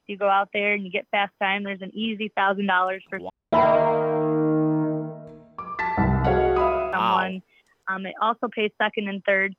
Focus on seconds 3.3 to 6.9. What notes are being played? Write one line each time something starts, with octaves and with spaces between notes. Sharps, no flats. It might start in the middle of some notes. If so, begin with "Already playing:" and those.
D#3 A#3 E5 B5
D6
A5 A6 B6
C2
F#4 G#4 C#5 D#5 F5 F#5
E5 F5 B5 D#6